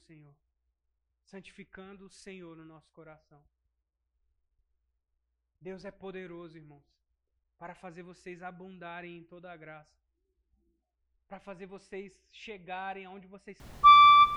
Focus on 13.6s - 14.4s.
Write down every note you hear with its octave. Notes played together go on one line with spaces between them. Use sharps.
D6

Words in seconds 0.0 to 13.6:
Senhor santificando o Senhor no nosso coração. Deus é poderoso, irmãos, para fazer vocês abundarem em toda a graça, para fazer vocês chegarem aonde vocês